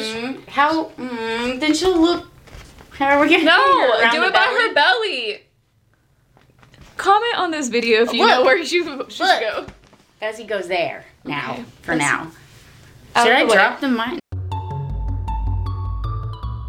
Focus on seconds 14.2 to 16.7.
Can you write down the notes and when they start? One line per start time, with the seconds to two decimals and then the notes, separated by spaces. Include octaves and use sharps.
14.32 F#2
14.52 F#2 A5
14.71 C#3
14.90 G#1
15.08 F#2
15.28 G#1 A5
15.47 F#2
15.66 F#2 C#6
15.85 G#1
16.04 A2 D6
16.23 A2
16.33 B5
16.43 B1 C#6